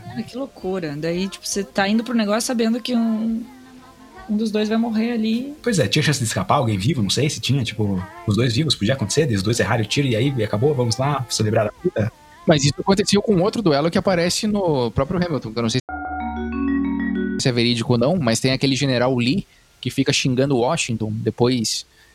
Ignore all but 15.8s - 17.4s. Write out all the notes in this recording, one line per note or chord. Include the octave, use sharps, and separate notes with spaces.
D2
D2
A#3
F#4
C#4
G3
A#3
G3
F#4